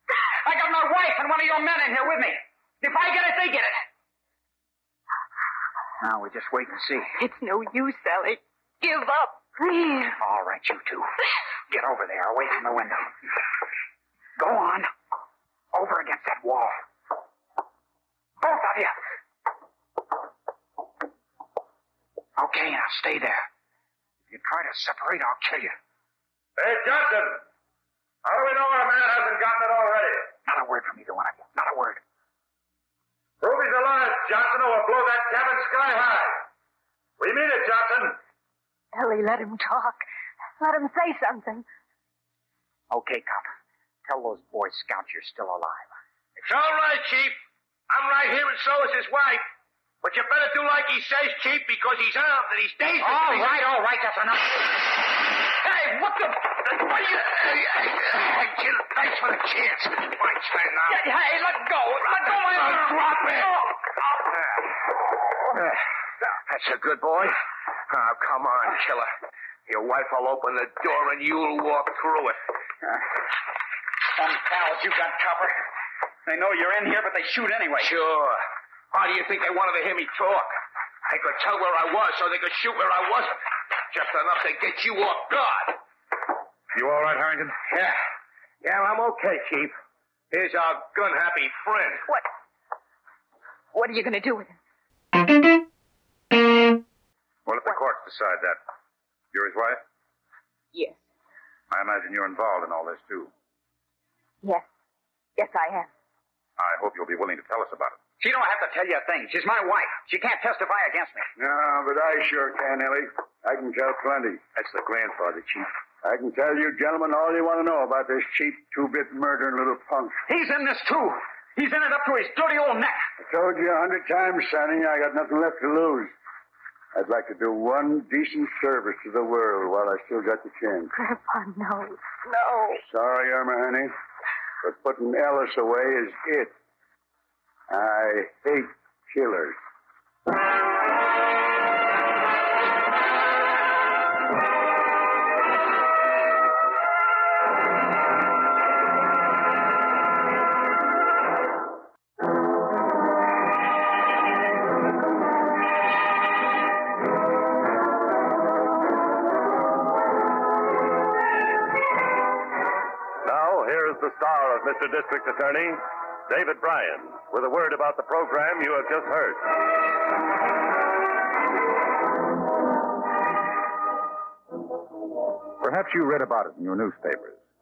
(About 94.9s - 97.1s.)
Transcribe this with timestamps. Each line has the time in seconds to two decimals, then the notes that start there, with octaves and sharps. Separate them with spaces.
95.15 F3
95.29 D4
95.44 E4
96.32 A#3